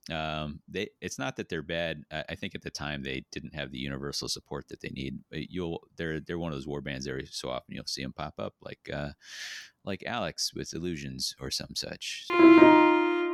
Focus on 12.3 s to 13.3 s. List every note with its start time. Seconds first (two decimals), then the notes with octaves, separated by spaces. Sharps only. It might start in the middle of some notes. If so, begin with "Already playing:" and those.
Already playing: F4
12.39 E4
12.58 D#4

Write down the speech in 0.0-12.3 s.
Um, they it's not that they're bad. I, I think at the time they didn't have the universal support that they need. But You'll they're they're one of those war bands. Every so often you'll see them pop up like uh, like Alex with Illusions or some such.